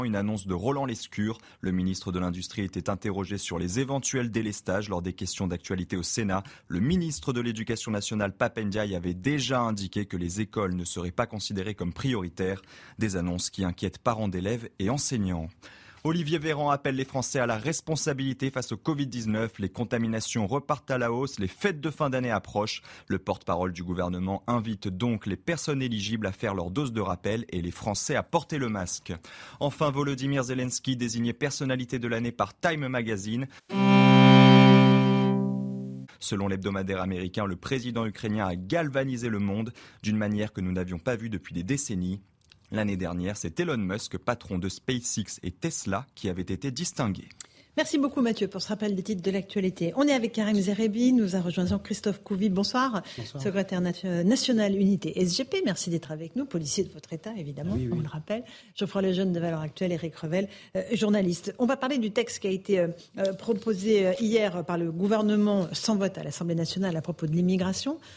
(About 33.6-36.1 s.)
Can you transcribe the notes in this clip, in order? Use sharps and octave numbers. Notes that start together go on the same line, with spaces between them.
C3 G3